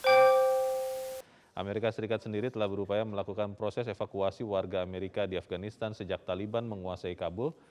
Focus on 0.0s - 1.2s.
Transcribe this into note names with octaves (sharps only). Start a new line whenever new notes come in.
C5 G5 D6 G6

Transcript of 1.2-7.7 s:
Amerika Serikat sendiri telah berupaya melakukan proses evakuasi warga Amerika di Afghanistan sejak Taliban menguasai Kabul